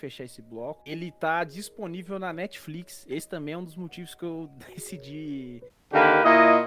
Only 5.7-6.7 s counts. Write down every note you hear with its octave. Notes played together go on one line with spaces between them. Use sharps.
D3 D#3 A#3 G4 B4
A#2 E4 D#5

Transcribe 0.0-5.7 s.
fechar esse bloco Ele tá disponível na Netflix. Esse também é um dos motivos que eu decidi